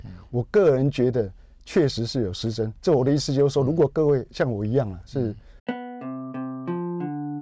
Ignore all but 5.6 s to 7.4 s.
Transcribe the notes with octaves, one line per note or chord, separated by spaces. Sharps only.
B3
C3
C3
F3
D3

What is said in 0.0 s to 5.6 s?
嗯、我个人觉得确实是有失真。这我的意思就是说，如果各位像我一样啊，是，